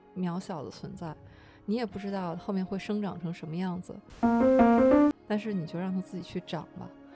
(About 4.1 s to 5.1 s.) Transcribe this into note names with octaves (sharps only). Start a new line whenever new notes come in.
A#3
C4
A#3
C4
D4